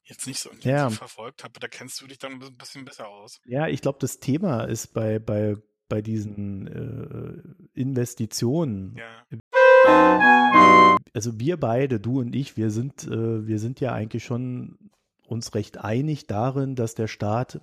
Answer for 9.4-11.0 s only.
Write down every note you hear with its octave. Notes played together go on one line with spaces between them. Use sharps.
B4 C5
F#2 F#3 C4 D#4 B4 A5
B2 G#5
G2 B2 F#3 D#4 C6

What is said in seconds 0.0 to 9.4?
jetzt nicht so intensiv ja. verfolgt habe. Da kennst du dich dann ein bisschen besser aus. Ja, ich glaube, das Thema ist bei bei bei diesen äh, Investitionen. Ja.